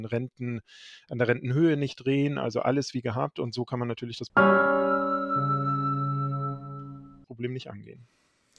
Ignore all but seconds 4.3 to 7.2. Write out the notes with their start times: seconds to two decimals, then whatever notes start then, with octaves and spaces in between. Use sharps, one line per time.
4.37 G3 C#4 E6 F6
5.36 C#3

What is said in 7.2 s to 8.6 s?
Problem nicht angehen.